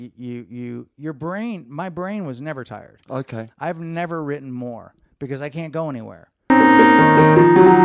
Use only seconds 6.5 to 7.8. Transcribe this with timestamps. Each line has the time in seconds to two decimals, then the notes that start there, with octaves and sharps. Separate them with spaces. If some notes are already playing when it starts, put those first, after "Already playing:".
Already playing: C4 C#4 D#4
6.60 A#3
6.79 A#3
6.98 D#3
7.17 D#3
7.36 F3 D#4
7.56 F#3
7.66 F#3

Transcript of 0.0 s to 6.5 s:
You, you, you your brain. My brain was never tired. Okay. I've never written more because I can't go anywhere.